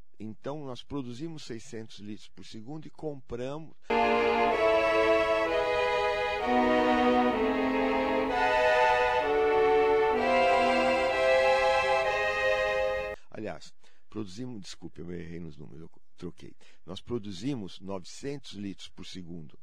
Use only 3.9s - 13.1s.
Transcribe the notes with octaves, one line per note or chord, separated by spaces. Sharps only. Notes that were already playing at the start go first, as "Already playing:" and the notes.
Already playing: A#3 D4 F4 G#4
E4 A4 C#5 E5
G#4 B4 D#5
B3 D#4 F#4 A#4 D#5
A3 C4 D#4 G#4
G#4 B4 D#5 F#5 A5
D4 F#4 A4
B3 E4 G4 C5 F5
G4 C5 E5 G#5
G#4 C5 D#5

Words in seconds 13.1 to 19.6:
aliás, produzimos, desculpe, eu errei nos números, eu troquei. Nós produzimos 900 litros por segundo